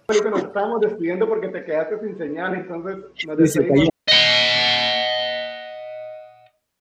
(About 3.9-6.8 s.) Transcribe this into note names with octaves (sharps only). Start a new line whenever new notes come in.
D#5 F#5